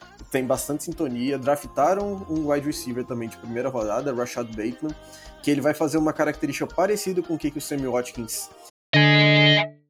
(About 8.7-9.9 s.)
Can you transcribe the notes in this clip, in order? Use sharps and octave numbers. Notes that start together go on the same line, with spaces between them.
D3 D#5 G#5